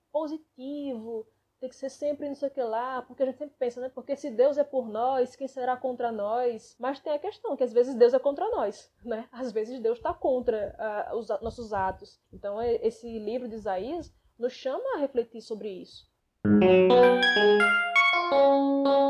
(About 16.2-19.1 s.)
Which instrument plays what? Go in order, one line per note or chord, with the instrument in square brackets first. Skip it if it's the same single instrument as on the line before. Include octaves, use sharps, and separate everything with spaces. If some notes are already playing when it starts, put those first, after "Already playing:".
[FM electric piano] G#2
F#3
B3
G5
G#6
G#3
F5
C#6
F4
C#4
C#4